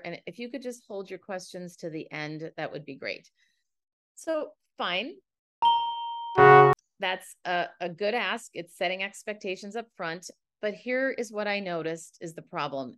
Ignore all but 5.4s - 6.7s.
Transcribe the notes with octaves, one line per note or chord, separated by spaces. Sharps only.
A#5 G7
C#3 F#4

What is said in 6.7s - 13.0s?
that's a, a good ask. It's setting expectations up front. But here is what I noticed is the problem.